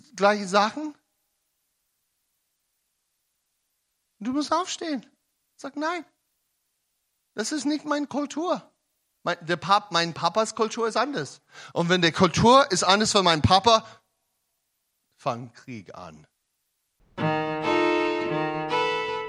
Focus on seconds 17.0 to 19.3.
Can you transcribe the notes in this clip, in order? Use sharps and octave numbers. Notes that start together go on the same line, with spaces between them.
D#3
D#4 F4 A4
D#3
A4 B4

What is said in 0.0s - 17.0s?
gleichen Sachen. Du musst aufstehen. Sag nein. Das ist nicht meine Kultur. Mein, der Pap, mein Papas Kultur ist anders. Und wenn der Kultur ist anders von meinem Papa, fang Krieg an.